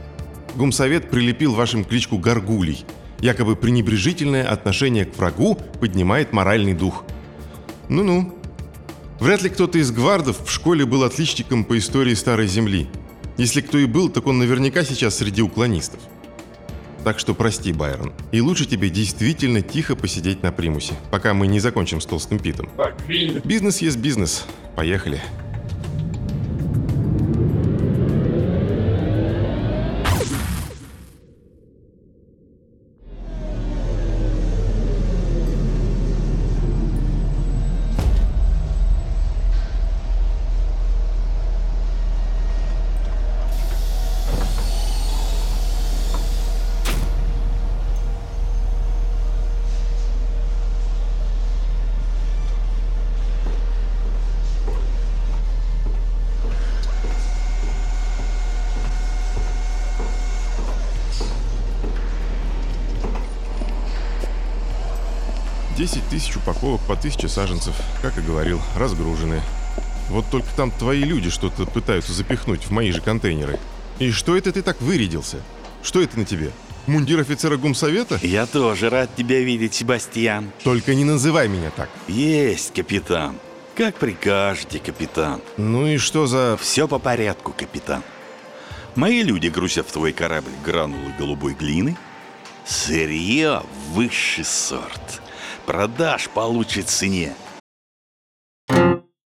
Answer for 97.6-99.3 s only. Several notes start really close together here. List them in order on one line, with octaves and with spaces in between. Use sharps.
C3 F#2 F3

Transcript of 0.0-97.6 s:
Гумсовет прилепил вашим кличку Гаргулей. Якобы пренебрежительное отношение к врагу поднимает моральный дух. Ну-ну. Вряд ли кто-то из гвардов в школе был отличником по истории Старой Земли. Если кто и был, так он наверняка сейчас среди уклонистов. Так что прости, Байрон. И лучше тебе действительно тихо посидеть на примусе, пока мы не закончим с толстым питом. Бизнес есть бизнес. Поехали. Десять тысяч упаковок по тысяче саженцев, как и говорил, разгружены. Вот только там твои люди что-то пытаются запихнуть в мои же контейнеры. И что это ты так вырядился? Что это на тебе? Мундир офицера гумсовета? Я тоже рад тебя видеть, Себастьян. Только не называй меня так. Есть, капитан. Как прикажете, капитан. Ну и что за... Все по порядку, капитан. Мои люди грузят в твой корабль гранулы голубой глины. Сырье высший сорт. Продаж получит цене.